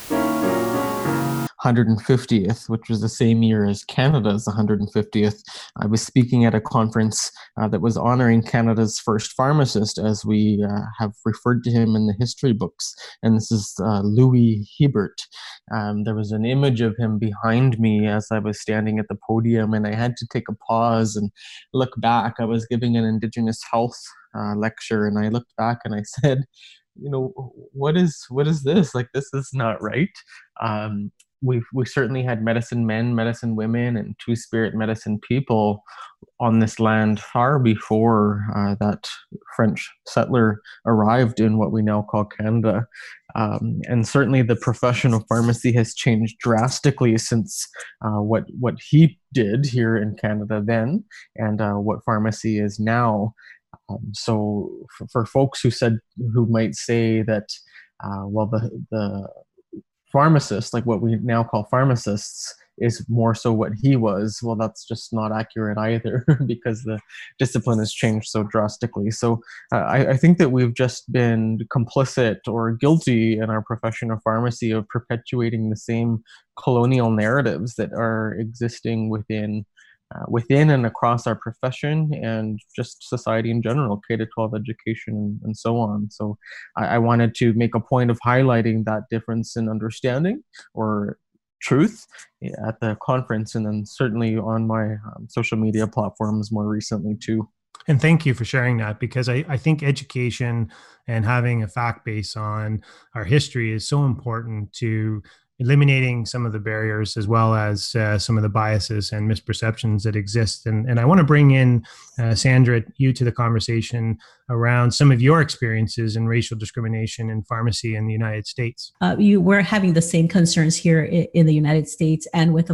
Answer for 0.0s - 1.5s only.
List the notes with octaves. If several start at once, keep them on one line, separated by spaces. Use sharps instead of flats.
D#3 A#3 C#4 E4
A#2 F#3 A#3 C#4
B2 G#3 C#4
C#3 E3 A#3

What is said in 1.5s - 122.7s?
150th, which was the same year as Canada's 150th, I was speaking at a conference uh, that was honoring Canada's first pharmacist, as we uh, have referred to him in the history books. And this is uh, Louis Hebert. Um, there was an image of him behind me as I was standing at the podium, and I had to take a pause and look back. I was giving an Indigenous health uh, lecture, and I looked back and I said, "You know, what is what is this? Like, this is not right." Um, we we certainly had medicine men, medicine women, and two spirit medicine people on this land far before uh, that French settler arrived in what we now call Canada. Um, and certainly the profession of pharmacy has changed drastically since uh, what, what he did here in Canada then and uh, what pharmacy is now. Um, so for, for, folks who said, who might say that, uh, well, the, the pharmacists, like what we now call pharmacists, is more so what he was. Well, that's just not accurate either because the discipline has changed so drastically. So uh, I, I, think that we've just been complicit or guilty in our profession of pharmacy of perpetuating the same colonial narratives that are existing within. Uh, within and across our profession and just society in general, K to 12 education and so on. So I, I wanted to make a point of highlighting that difference in understanding or truth at the conference and then certainly on my um, social media platforms more recently too. And thank you for sharing that because I, I think education and having a fact base on our history is so important to eliminating some of the barriers as well as uh, some of the biases and misperceptions that exist. And, and I want to bring in uh, Sandra, you to the conversation around some of your experiences in racial discrimination in pharmacy in the United States. Uh, you we're having the same concerns here in, the United States and with the